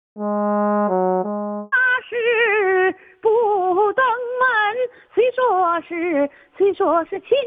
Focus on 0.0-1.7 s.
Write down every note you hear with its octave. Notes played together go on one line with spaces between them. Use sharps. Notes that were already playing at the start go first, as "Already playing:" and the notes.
G#3
F#3
G#3